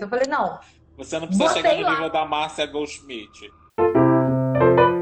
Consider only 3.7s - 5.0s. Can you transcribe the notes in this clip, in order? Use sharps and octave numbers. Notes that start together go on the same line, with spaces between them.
F4 A4
C3 E4 G4
C3
D5
F3 A4 C5
B4 D5